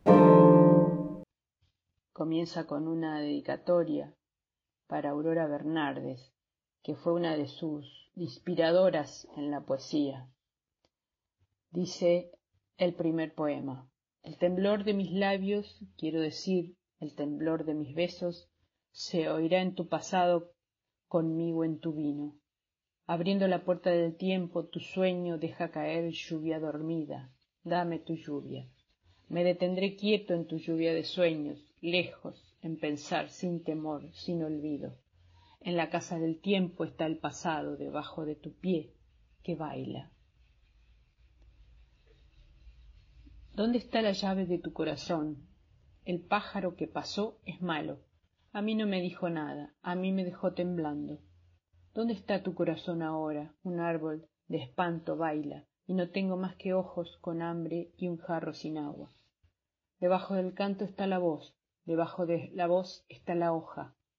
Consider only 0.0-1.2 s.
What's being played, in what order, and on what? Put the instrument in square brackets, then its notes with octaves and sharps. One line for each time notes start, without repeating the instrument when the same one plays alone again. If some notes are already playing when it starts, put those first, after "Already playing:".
[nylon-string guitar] D#3 F3 G3 D4 A4 C5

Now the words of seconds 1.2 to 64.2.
comienza con una dedicatoria para Aurora Bernardes, que fue una de sus inspiradoras en la poesía. Dice el primer poema. El temblor de mis labios, quiero decir, el temblor de mis besos, se oirá en tu pasado conmigo en tu vino. Abriendo la puerta del tiempo, tu sueño deja caer lluvia dormida. Dame tu lluvia. Me detendré quieto en tu lluvia de sueños, lejos, en pensar, sin temor, sin olvido. En la casa del tiempo está el pasado debajo de tu pie que baila. ¿Dónde está la llave de tu corazón? El pájaro que pasó es malo. A mí no me dijo nada, a mí me dejó temblando. ¿Dónde está tu corazón ahora? Un árbol de espanto baila, y no tengo más que ojos con hambre y un jarro sin agua. Debajo del canto está la voz, debajo de la voz está la hoja,